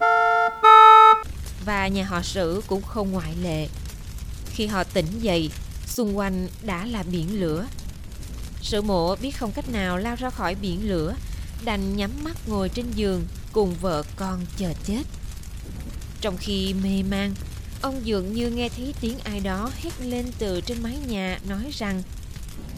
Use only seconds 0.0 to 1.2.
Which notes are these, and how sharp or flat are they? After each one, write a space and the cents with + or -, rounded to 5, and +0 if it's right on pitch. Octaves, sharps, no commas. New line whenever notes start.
A4 +25 F5 +0
A4 +0 D#6 +25